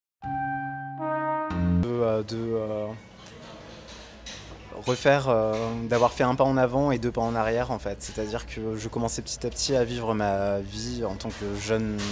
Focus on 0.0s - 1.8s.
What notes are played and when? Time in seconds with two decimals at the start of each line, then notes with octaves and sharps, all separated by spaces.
0.23 C#3 G5
1.00 D#4
1.50 F2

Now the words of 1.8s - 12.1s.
Euh, de euh, refaire, euh, d'avoir fait un pas en avant et deux pas en arrière en fait. C'est-à-dire que je commençais petit à petit à vivre ma vie en tant que jeune